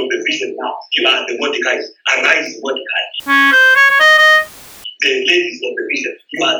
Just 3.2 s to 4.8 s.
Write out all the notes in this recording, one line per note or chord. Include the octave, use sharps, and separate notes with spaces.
C#4
C5
C#5
C#5
D#5
D#5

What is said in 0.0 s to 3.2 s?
of the vision now. You are the Mordecais. Arise, Mordecai.